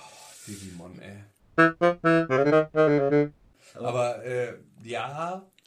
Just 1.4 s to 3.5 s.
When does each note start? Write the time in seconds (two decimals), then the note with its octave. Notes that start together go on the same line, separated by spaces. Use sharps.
1.58 E3
1.82 F3
2.05 E3
2.30 C3
2.37 C#3
2.44 D3
2.52 D#3
2.76 D#3
2.88 D3
2.99 C#3
3.10 D3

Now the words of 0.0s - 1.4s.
Digimon, ey.